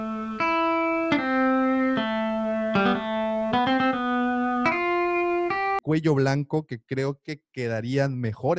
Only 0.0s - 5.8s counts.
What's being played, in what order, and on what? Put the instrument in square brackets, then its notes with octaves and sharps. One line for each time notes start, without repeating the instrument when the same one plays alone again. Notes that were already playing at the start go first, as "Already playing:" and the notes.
Already playing: [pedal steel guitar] A3
E4
D4
C4
A3
G3
B3
A3
B3
C4
C4
B3
E4
F4
G4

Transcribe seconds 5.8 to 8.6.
cuello blanco que creo que quedarían mejor